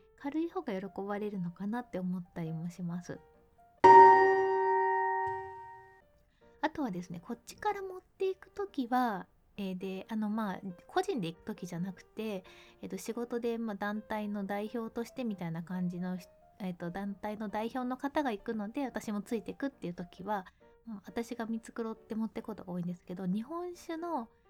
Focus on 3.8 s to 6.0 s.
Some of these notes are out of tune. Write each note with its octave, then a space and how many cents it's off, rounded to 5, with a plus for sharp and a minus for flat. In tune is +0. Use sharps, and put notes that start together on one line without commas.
G4 -35 A#5 -10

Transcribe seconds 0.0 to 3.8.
軽い方が喜ばれるのかなって思ったりもします。